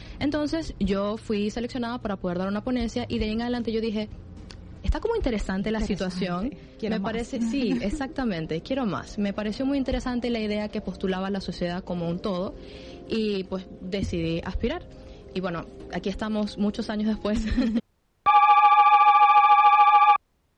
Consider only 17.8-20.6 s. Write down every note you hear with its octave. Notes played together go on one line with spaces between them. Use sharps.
G#5 D6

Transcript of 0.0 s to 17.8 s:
Entonces yo fui seleccionada para poder dar una ponencia y de ahí en adelante yo dije, está como interesante la situación. Quiero me más. parece, sí, exactamente, quiero más. Me pareció muy interesante la idea que postulaba la sociedad como un todo y pues decidí aspirar. Y bueno, aquí estamos muchos años después,